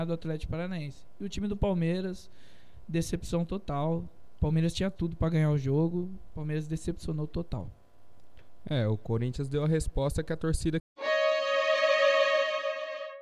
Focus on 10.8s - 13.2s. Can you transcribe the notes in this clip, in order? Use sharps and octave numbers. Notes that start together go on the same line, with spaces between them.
C#5 D#5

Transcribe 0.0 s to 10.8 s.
do Atlético Paranaense. E o time do Palmeiras, decepção total. Palmeiras tinha tudo para ganhar o jogo, Palmeiras decepcionou total. É, o Corinthians deu a resposta que a torcida